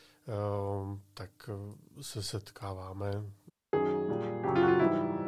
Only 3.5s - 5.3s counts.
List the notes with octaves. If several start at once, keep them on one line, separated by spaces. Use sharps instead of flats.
F#2 D#3 F#3 G#4
A#2 G3
F#2 C#3 F#3 G4
F4
F#4
F4
G#2 E3 G3 E4